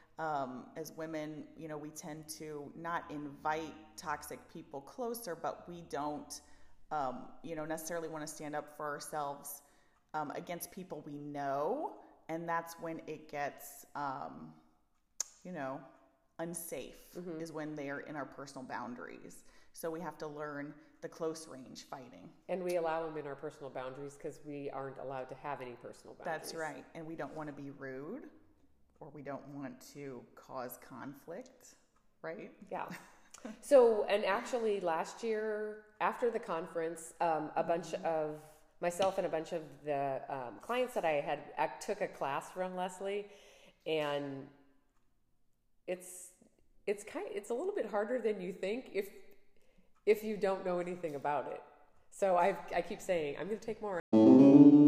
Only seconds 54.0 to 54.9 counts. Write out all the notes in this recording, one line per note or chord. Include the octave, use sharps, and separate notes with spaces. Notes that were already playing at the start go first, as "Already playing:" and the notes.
A2
C3
C#3
D3
D3